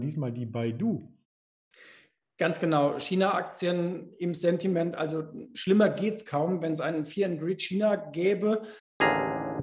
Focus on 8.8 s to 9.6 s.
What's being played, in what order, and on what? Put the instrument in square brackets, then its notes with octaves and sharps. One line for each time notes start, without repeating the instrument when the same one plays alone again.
[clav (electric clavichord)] A1 D#2 D3 G#4 F5 A#5